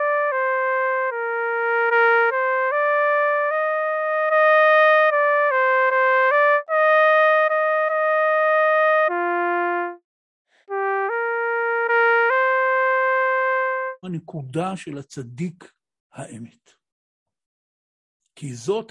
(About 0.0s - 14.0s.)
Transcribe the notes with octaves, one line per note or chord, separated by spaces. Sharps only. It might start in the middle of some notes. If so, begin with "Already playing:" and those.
Already playing: D5
C5
A#4
A#4
C5
D5
D#5
D#5
D5
C5
C5
D5
D#5
D#5
D#5
F4
G4
A#4
A#4
C5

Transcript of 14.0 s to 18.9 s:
הנקודה של הצדיק האמת. כי זאת